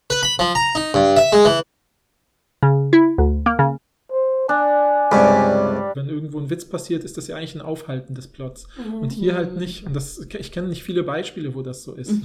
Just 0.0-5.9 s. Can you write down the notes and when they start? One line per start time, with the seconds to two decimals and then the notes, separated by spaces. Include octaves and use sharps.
0.10 B4
0.23 B5
0.39 F3
0.55 A#5
0.75 D#4
0.94 G2
1.17 E5
1.33 G#3
1.45 E3
2.63 C#3
2.93 E4
3.18 D2
3.46 A#3
3.59 C#3
4.12 C5
4.49 D4 G#5
5.12 C#2 G2 C3 G3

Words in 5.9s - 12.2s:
Wenn irgendwo ein Witz passiert, ist das ja eigentlich ein Aufhalten des Plots. Mhm. Und hier halt nicht. Und das, ich kenne nicht viele Beispiele, wo das so ist.